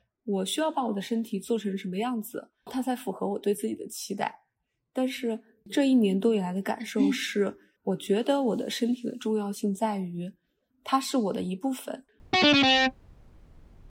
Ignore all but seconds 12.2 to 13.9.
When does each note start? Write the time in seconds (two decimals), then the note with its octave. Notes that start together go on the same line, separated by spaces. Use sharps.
12.34 F#4
12.44 D4
12.54 C#4
12.63 C4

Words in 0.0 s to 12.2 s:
我需要把我的身体做成什么样子，它才符合我对自己的期待。但是这一年多以来的感受是，我觉得我的身体的重要性在于，它是我的一部分，